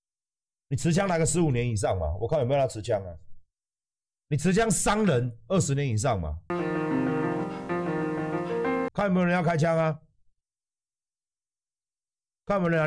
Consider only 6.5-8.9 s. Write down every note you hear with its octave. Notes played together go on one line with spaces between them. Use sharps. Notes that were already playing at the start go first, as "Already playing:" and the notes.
Already playing: F3
D#3
D#3
C3
D#3
F3
G3
F3
D#3
D#3
D#3
F3
A#3
C4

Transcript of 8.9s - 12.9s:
看有没有人要开枪啊？看有没有人啊？